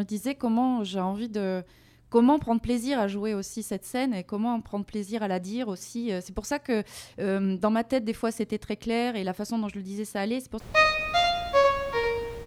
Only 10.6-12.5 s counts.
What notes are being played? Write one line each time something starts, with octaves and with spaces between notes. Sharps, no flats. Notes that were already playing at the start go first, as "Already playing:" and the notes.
D#5
F5
C#5
A#4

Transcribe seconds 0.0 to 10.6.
me disais comment j'ai envie de comment prendre plaisir à jouer aussi cette scène et comment prendre plaisir à la dire aussi. Euh, c'est pour ça que euh, dans ma tête, des fois, c'était très clair et la façon dont je le disais, ça allait. C'est pour